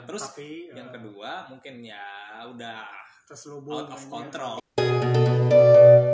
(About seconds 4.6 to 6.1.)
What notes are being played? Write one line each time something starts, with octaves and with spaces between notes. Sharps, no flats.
B2 G#4
B2
A4
B2
B2 D5
B2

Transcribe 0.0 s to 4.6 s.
Terus tapi, yang eh, kedua mungkin ya udah terselubung out of control.